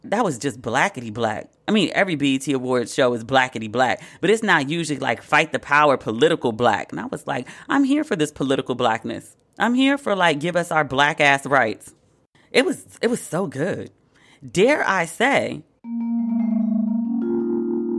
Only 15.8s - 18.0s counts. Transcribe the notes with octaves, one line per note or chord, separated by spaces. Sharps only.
A#3
A#3
G#3
A#3
G#3
A#3
G#3
A#3
C#4
F4
D#4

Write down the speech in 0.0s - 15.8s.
That was just blackety black. I mean, every BET Awards show is blackety black, but it's not usually like fight the power political black. And I was like, I'm here for this political blackness. I'm here for like give us our black ass rights. It was it was so good. Dare I say,